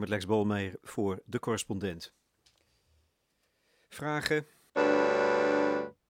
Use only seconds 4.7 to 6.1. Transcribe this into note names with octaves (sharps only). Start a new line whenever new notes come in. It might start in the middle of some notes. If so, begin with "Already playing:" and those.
D2 G2 D4 B4 C#5